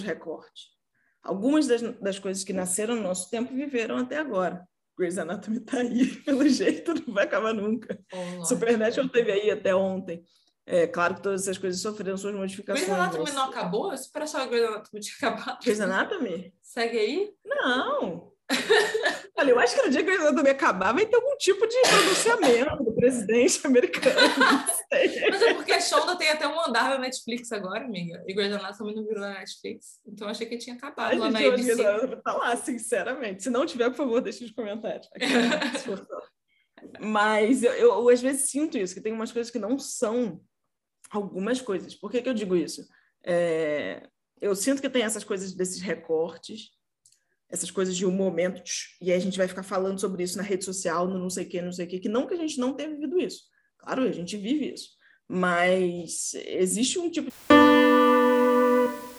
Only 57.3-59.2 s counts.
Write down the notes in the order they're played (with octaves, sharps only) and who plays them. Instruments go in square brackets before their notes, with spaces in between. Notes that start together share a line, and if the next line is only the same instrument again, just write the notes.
[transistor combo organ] B3 B4 [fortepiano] D4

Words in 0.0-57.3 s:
recorte. Algumas das, das coisas que nasceram no nosso tempo viveram até agora. Grey's Anatomy tá aí, pelo jeito, não vai acabar nunca. Oh, Supernatural teve aí até ontem. É claro que todas essas coisas sofreram suas modificações. Grey's Anatomy não acabou? Eu super achava que Grey's Anatomy tinha acabado. Grey's Anatomy? Segue aí? Não. Olha, eu acho que no dia que o Anatomy acabar, vai ter algum tipo de pronunciamento presidente americano. Mas é porque a Shonda tem até um andar na Netflix agora, amiga. E Grey's Anatomy não virou na Netflix. Então achei que tinha acabado lá na ABC. Tá lá, sinceramente. Se não tiver, por favor, deixe nos comentários. Mas eu, eu, eu, às vezes sinto isso, que tem umas coisas que não são algumas coisas. Por que, que eu digo isso? É, eu sinto que tem essas coisas desses recortes, essas coisas de um momento, e aí a gente vai ficar falando sobre isso na rede social, no não sei o que, não sei o que, que não que a gente não tenha vivido isso. Claro, a gente vive isso. Mas existe um tipo